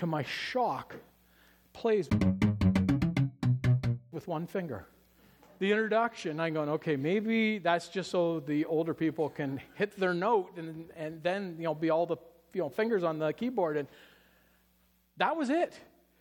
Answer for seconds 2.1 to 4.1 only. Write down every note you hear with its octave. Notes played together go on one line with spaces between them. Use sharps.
G#2
F#2
G#2
F#2
F#2
C#3
E3
C#3
B2
B2
A#2